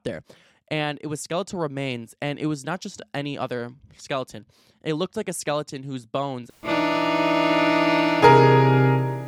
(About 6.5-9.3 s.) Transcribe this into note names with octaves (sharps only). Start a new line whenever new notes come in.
E3 D4 D#4
C3 G#4 A#4